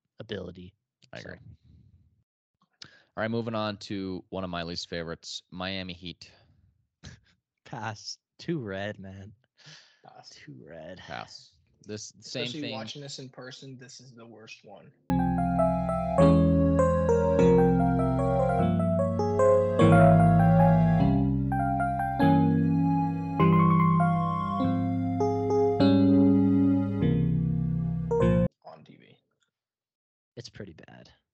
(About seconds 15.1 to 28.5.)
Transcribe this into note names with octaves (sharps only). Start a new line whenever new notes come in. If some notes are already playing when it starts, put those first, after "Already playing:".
Already playing: C#2 C3 F3 C4 G#5
G5
F5
E5
E5
E2 E3 G#3 C#4 C#5
C5
A#4
C2 C3 F3 C4 A#4
G5
F5
E5
C#5
C5
F5
G2 F3 A#3 E5
E5
C#5
G#4
C5
G#1 G#2 E3 A#3 C#5
F5
E5
F5
G5
G#5
C2 C3 G3 C#4
G5
F5
F5
G5
G2 E3 A#3 C#4 G#5
G2 E3 G3 C6
C6
C#6
C#6
C6
F5
G#2 F3 C4
G#4
G#4
G#2 G3 C#4
C#2 C3 E3 A#3
A#4
C2 A#2 F3 A#3 C5